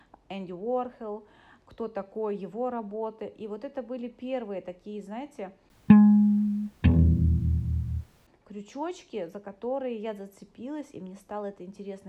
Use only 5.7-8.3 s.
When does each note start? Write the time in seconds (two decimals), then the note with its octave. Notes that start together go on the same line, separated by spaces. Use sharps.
5.90 G#3
6.84 D#1 E2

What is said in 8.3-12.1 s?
крючочки, за которые я зацепилась, и мне стало это интересно.